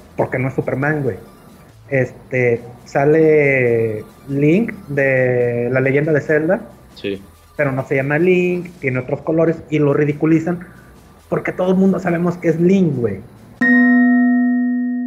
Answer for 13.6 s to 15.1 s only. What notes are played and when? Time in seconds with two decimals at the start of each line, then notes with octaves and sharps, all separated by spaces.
13.61 B3 A#6